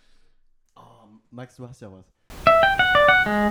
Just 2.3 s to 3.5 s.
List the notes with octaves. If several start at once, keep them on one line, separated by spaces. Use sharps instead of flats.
E5
G5
F#5
D5
F#5
G#3